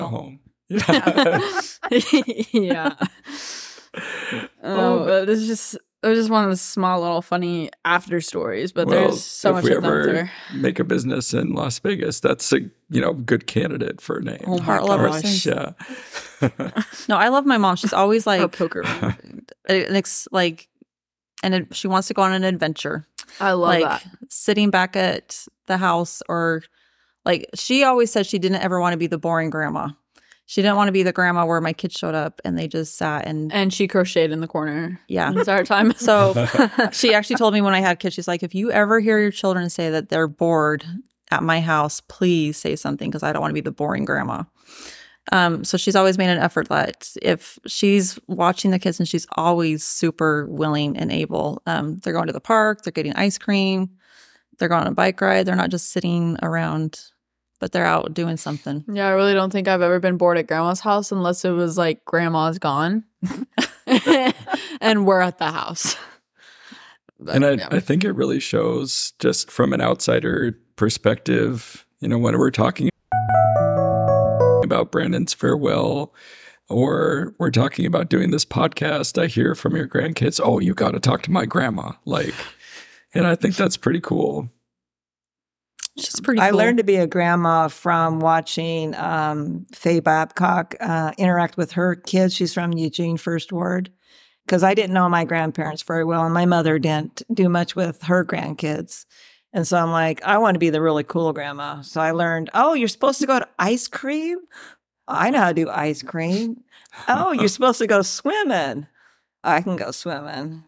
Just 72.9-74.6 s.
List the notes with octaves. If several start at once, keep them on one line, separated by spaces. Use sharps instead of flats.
A2 F#5
A2 F#5
E5
A2
D5
E3
E3 C#5
A2
A2 C#5
A2
E3 B4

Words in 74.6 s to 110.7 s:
about Brandon's farewell or we're talking about doing this podcast, I hear from your grandkids, oh, you got to talk to my grandma. Like, and I think that's pretty cool. She's pretty. I cool. learned to be a grandma from watching um, Faye Babcock uh, interact with her kids. She's from Eugene First Ward. Because I didn't know my grandparents very well, and my mother didn't do much with her grandkids. And so I'm like, I want to be the really cool grandma. So I learned, oh, you're supposed to go to ice cream? I know how to do ice cream. Oh, you're supposed to go swimming. I can go swimming.